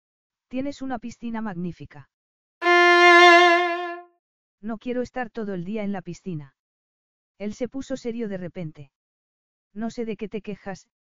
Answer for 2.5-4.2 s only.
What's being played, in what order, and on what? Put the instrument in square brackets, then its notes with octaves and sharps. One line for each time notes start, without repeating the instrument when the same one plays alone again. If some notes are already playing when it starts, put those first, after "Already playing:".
[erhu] F4